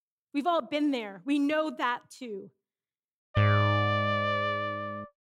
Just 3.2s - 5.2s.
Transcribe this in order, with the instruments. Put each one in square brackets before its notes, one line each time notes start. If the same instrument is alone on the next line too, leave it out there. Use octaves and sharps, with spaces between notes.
[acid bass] G#2 [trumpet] D5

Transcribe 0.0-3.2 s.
We've all been there. We know that too.